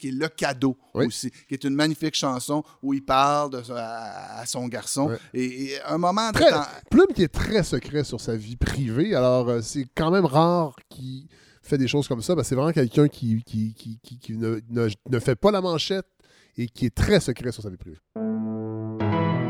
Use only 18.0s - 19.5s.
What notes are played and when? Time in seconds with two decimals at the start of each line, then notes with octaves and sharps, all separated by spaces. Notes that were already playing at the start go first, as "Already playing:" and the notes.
18.16 A2
19.00 G#2 E4
19.12 E3 B5
19.32 B2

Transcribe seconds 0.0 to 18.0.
qui est Le Cadeau aussi, qui est une magnifique chanson où il parle de, à, à son garçon. Ouais. Et, et un moment Très- temps- Plume qui est très secret sur sa vie privée, alors euh, c'est quand même rare qu'il fait des choses comme ça. c'est vraiment quelqu'un qui, qui, qui, qui- qui ne, ne- ne fait pas la manchette et qui est très secret sur sa vie privée.